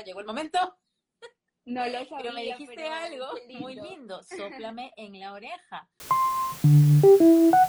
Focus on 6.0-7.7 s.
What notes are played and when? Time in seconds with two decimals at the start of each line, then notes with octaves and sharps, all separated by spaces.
6.11 C6
6.64 D3
7.03 G4
7.20 E4
7.53 F#5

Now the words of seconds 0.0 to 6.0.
llegó el momento. No lo sabía. Pero me dijiste algo muy lindo, sóplame en la oreja.